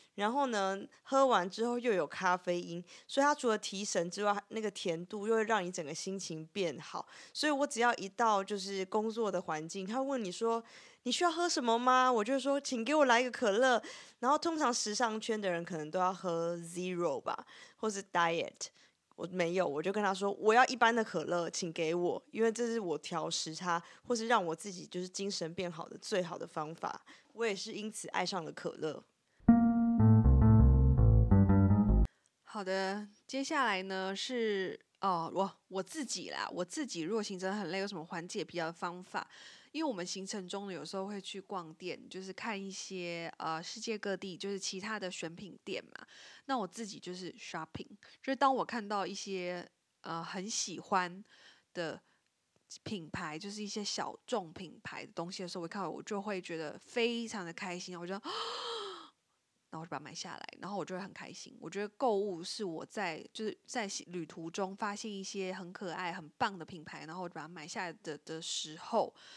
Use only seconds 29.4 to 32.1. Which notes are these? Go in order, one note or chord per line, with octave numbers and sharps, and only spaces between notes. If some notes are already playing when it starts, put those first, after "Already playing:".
A#3
A2
C2
A2
C2
A1
G2
G2
G#2
G#1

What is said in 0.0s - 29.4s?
然后呢，喝完之后又有咖啡因，所以它除了提神之外，那个甜度又会让你整个心情变好。所以我只要一到就是工作的环境，他问你说你需要喝什么吗？我就说请给我来一个可乐。然后通常时尚圈的人可能都要喝 zero 吧，或是 diet。我没有，我就跟他说，我要一般的可乐，请给我，因为这是我调时差或是让我自己就是精神变好的最好的方法。我也是因此爱上了可乐。